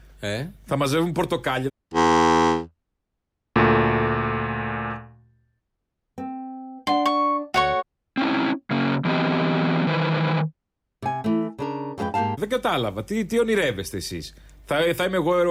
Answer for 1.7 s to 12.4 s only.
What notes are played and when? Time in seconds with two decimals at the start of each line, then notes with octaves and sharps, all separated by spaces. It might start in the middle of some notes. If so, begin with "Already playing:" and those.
1.94 E2
3.56 D2 A#2 A3
6.18 C4
6.87 D4 F#5 C6
7.06 C#6
7.54 D2 F#4 C#5 C#6
8.17 C4 C#4 E4
8.71 C#3 A#3 C#4
9.05 E3 F#3 B3 C4 G4 D#5
9.87 D#3 E3 B4 C5
11.02 C3 G#5
11.24 E3 A3
11.58 C#3 D4 A#4
11.98 F2 G#3 A4 B4 G5
12.14 G#2 A#3 G4 F5 A5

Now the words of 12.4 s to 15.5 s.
Δεν κατάλαβα. Τι, τι ονειρεύεστε εσείς; Θα, θα είμαι εγώ